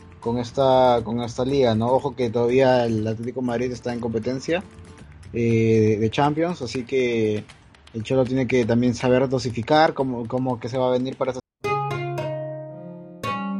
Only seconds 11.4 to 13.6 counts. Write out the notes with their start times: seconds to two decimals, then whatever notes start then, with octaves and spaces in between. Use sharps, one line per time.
11.64 C#3 G#4
11.91 F4
12.18 D#4
12.70 F3
13.23 G3 C#4